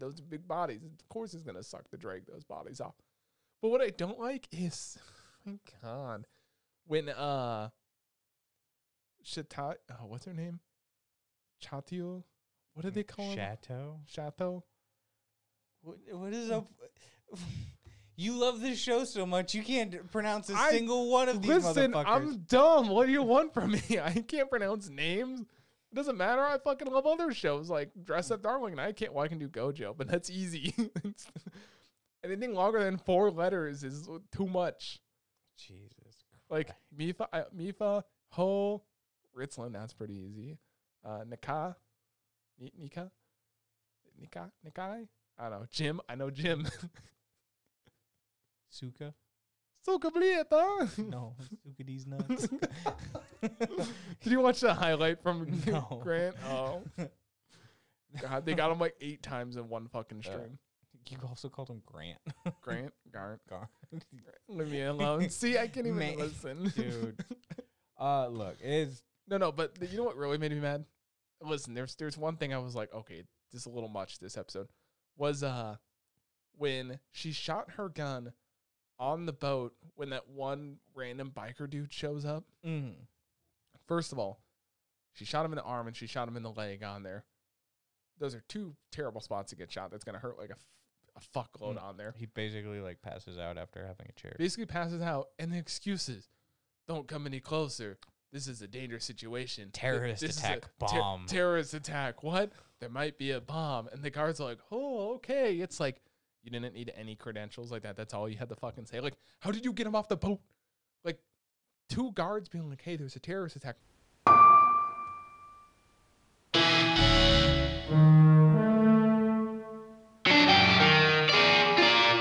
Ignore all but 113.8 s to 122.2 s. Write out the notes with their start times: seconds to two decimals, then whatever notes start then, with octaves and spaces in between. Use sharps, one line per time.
114.27 D6
116.55 B2 D3 E3 E4 G#5
116.96 D1 A1 D2 C#5 E5 F#5
117.32 C#2 C#3
117.88 D#3
118.56 A3
120.27 F#3 D4
120.48 F#2 G4
120.80 D#3
121.29 G#4 D5
121.78 F4 D5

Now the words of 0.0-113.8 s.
Those are big bodies. Of course he's gonna suck to drag those bodies off. But what I don't like is my God. When uh Shita oh, what's her name? Chatio? What did they call him? Chateau. Chateau? What, what is up? You love this show so much you can't pronounce a I- single one of these Listen, motherfuckers. I'm dumb. What do you want from me? I can't pronounce names. It doesn't matter. I fucking love other shows like Dress Up Darling, and I can't. Well, I can do Gojo, but that's easy. Anything longer than four letters is too much. Jesus. Christ. Like Mifa, uh, Mifa, Ho, Ritzlin. That's pretty easy. Uh, Nika, Ni- Nika, Nika, Nikai. I don't know. Jim. I know Jim. Suka? So complete, huh? No, Suka these nuts. Did you watch the highlight from No. Grant? Oh. God, they got him like eight times in one fucking stream. you also called him Grant. Grant, Garnt, Gar- leave me alone. See, I can't even Man, listen. Dude. Uh, look, it's No, no, but you know what really made me mad? Listen, there's there's one thing I was like, okay, this is a little much. This episode was uh when she shot her gun on the boat when that one random biker dude shows up. mm, First of all, she shot him in the arm and she shot him in the leg on there. Those are two terrible spots to get shot. That's gonna hurt like a, f- a fuckload Mm. on there. he basically like passes out after having a chair. Basically passes out, and the excuses: "Don't come any closer. This is a dangerous situation. Terrorist This is attack, a ter- bomb." terrorist attack. What? There might be a bomb." And the guards are like, "Oh, okay." It's like you didn't need any credentials like that. That's all you had to fucking say. Like, how did you get him off the boat? Like, two guards being like, "Hey, there's a terrorist attack.